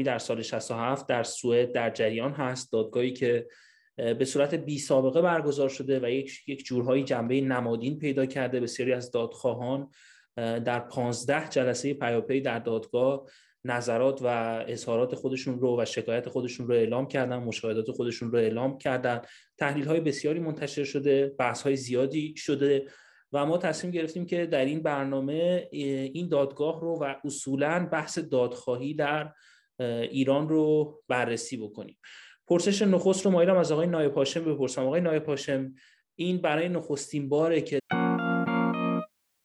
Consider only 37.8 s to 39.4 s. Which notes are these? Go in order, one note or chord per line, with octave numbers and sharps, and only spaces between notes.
F3 A#3 C#4 F#5
F5
F3 A#3 C#4 F5
D#5